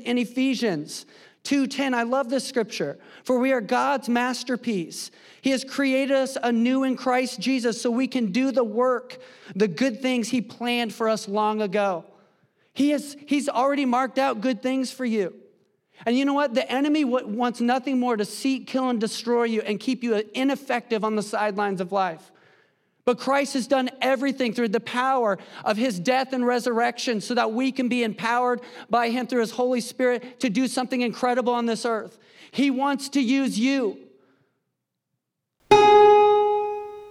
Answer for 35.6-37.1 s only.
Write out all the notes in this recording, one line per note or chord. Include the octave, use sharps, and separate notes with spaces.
G#4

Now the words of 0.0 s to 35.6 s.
in Ephesians 2:10 I love this scripture for we are God's masterpiece. He has created us anew in Christ Jesus so we can do the work, the good things he planned for us long ago. He has he's already marked out good things for you. And you know what? The enemy wants nothing more to seek, kill and destroy you and keep you ineffective on the sidelines of life. But Christ has done everything through the power of his death and resurrection so that we can be empowered by him through his Holy Spirit to do something incredible on this earth. He wants to use you.